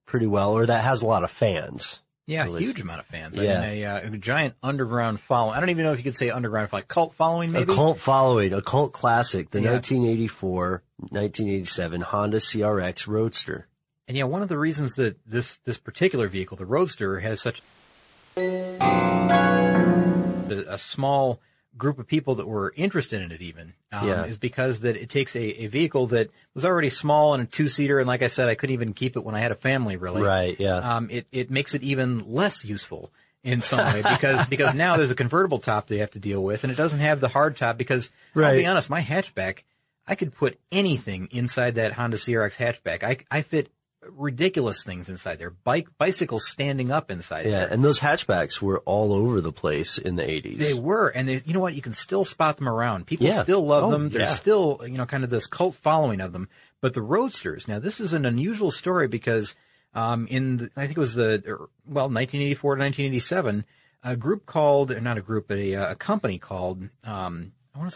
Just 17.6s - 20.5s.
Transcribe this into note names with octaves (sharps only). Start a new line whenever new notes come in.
F#3 B6
B1 F#2 F3 F#3 G4 D6 D#6
B4 C#5 F5 G#5 C#6
F3 A3 B3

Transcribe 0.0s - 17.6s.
pretty well or that has a lot of fans. Yeah, huge amount of fans. Yeah. I mean, a, uh, a giant underground following. I don't even know if you could say underground, like cult following, maybe. A cult following, a cult classic, the Yeah. 1984, 1987 Honda CRX Roadster. And yeah, one of the reasons that this this particular vehicle, the Roadster, has such